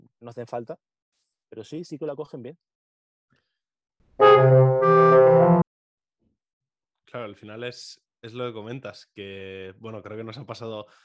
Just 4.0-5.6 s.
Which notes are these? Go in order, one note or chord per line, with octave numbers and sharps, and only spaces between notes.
C3 G#4
C3
C3
C3
E3 G4
C3
C3
E3
F3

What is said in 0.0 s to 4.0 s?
no hacen falta. Pero sí, sí que la cogen bien.